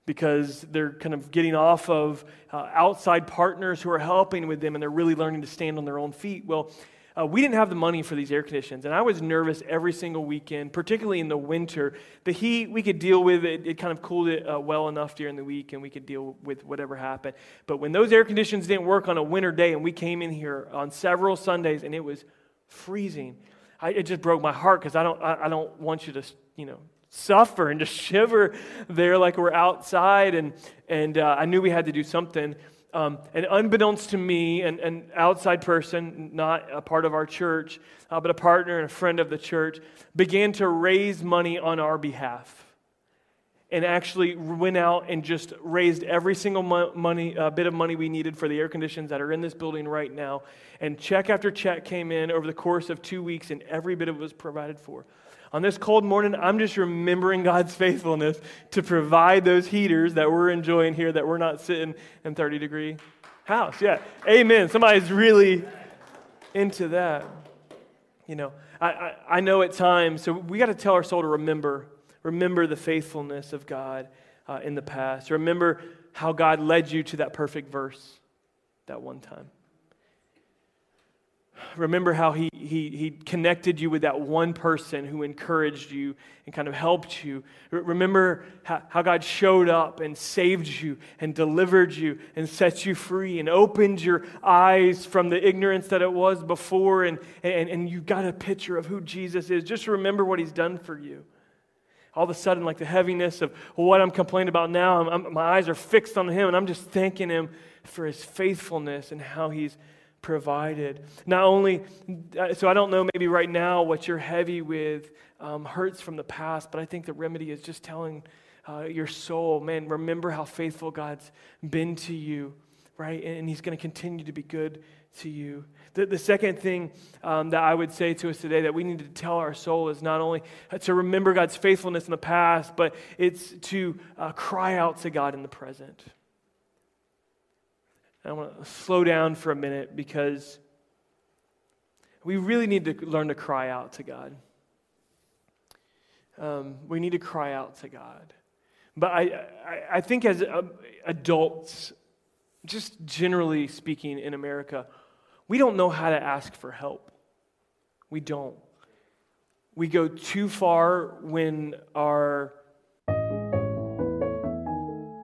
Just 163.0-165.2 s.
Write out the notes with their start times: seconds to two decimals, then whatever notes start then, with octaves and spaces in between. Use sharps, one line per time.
163.08 A1 D#5
163.30 G#3
163.53 A1 C#5
163.76 A2
163.98 E2 B4
164.20 A3 C#5
164.43 E2 E5
164.66 D#3 G#5
164.88 A3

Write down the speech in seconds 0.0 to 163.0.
because they're kind of getting off of uh, outside partners who are helping with them and they're really learning to stand on their own feet. Well, uh, we didn't have the money for these air conditions, and I was nervous every single weekend, particularly in the winter. The heat, we could deal with it. It kind of cooled it uh, well enough during the week, and we could deal with whatever happened. But when those air conditions didn't work on a winter day, and we came in here on several Sundays, and it was freezing, I, it just broke my heart because I don't, I, I don't want you to, you know, suffer and just shiver there like we're outside. And, and uh, I knew we had to do something. Um, and unbeknownst to me, an, an outside person, not a part of our church, uh, but a partner and a friend of the church, began to raise money on our behalf. And actually went out and just raised every single money, uh, bit of money we needed for the air conditions that are in this building right now. And check after check came in over the course of two weeks, and every bit of it was provided for. On this cold morning, I'm just remembering God's faithfulness to provide those heaters that we're enjoying here, that we're not sitting in 30 degree house. Yeah. Amen. Somebody's really into that. You know, I, I, I know at times, so we got to tell our soul to remember, remember the faithfulness of God uh, in the past. Remember how God led you to that perfect verse that one time. Remember how he, he, he connected you with that one person who encouraged you and kind of helped you. Remember how, how God showed up and saved you and delivered you and set you free and opened your eyes from the ignorance that it was before. And, and, and you got a picture of who Jesus is. Just remember what he's done for you. All of a sudden, like the heaviness of what I'm complaining about now, I'm, I'm, my eyes are fixed on him and I'm just thanking him for his faithfulness and how he's provided. Not only, uh, so I don't know maybe right now what you're heavy with um, hurts from the past, but I think the remedy is just telling uh, your soul, man, remember how faithful God's been to you, right? And He's going to continue to be good to you. The, the second thing um, that I would say to us today that we need to tell our soul is not only to remember God's faithfulness in the past, but it's to uh, cry out to God in the present. I want to slow down for a minute because we really need to learn to cry out to God. Um, we need to cry out to God. But I, I, I think as uh, adults, just generally speaking in America, we don't know how to ask for help. We don't. We go too far when our